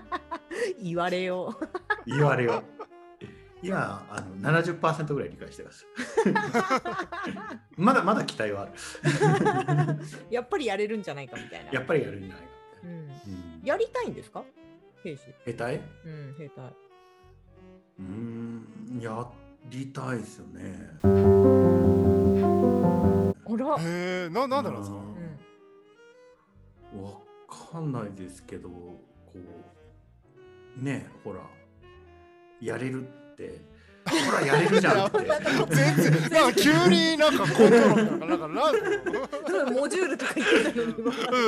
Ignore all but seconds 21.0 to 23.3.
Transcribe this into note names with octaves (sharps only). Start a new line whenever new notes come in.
G2
G2
C4
F3
G2
G2
G2
F4
B3
F3
G2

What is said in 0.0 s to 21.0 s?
言われよう。言われよ 今あの70%ぐらい理解してます。まだまだ期待はある。やっぱりやれるんじゃないかみたいな。やっぱりやるんじゃないか。うん、うん。やりたいんですか？兵士。兵隊？うん兵隊。うーんやりたいですよね。